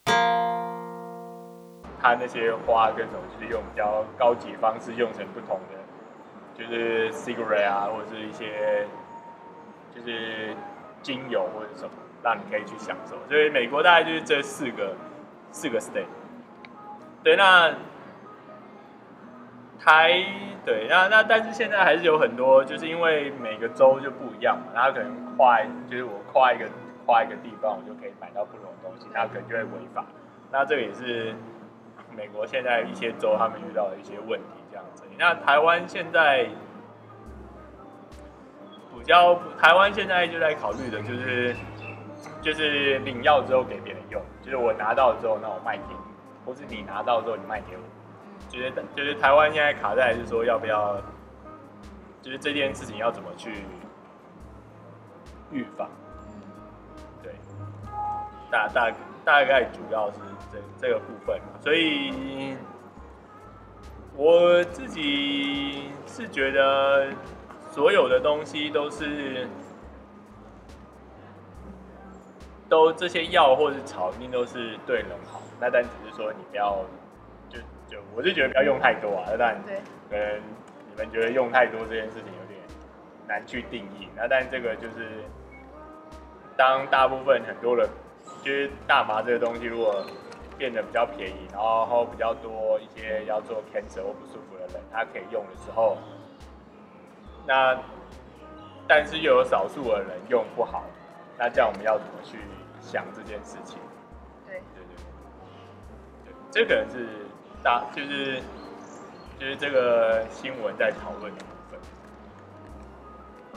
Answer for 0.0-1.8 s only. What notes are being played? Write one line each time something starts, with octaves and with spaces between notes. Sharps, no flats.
F3 A#3